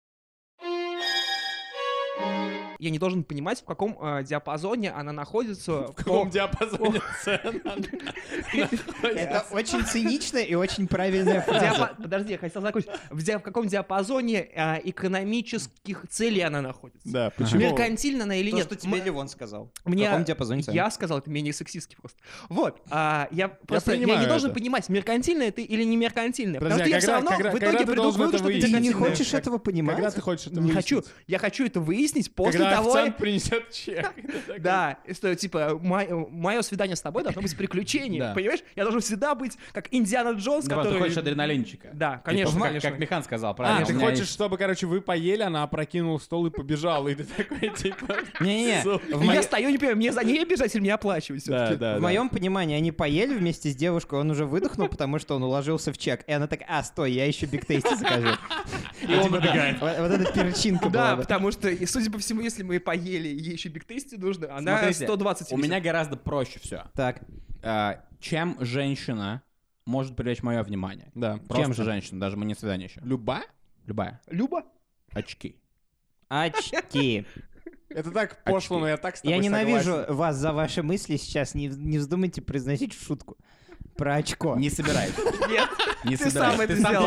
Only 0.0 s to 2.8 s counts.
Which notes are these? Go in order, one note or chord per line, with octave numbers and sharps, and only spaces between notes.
F4
G5 G#6 A#6
B4 C#5
G3 D#4 G#4